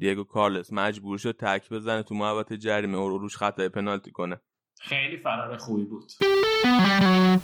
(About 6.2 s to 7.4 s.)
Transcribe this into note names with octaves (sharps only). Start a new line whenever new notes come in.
G4
A4
B3
F#3
G3
G3
F#3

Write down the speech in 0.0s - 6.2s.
دیگو کارلس مجبور شد تک بزنه تو محوطه جریمه او روش خطای پنالتی کنه. خیلی فرار خوبی بود.